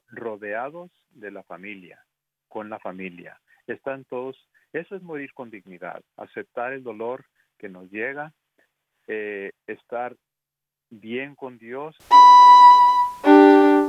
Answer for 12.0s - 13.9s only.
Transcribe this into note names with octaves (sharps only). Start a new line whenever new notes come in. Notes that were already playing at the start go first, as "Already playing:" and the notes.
B5
D4 G4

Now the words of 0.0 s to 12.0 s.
rodeados de la familia, con la familia. Están todos, eso es morir con dignidad, aceptar el dolor que nos llega, eh, estar bien con Dios,